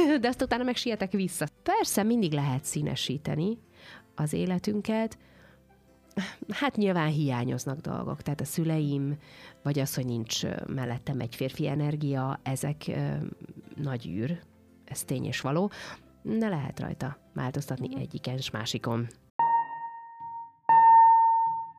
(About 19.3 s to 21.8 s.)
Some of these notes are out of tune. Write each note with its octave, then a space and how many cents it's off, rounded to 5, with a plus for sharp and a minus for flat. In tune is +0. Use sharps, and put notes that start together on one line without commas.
A#5 -15
A#5 -45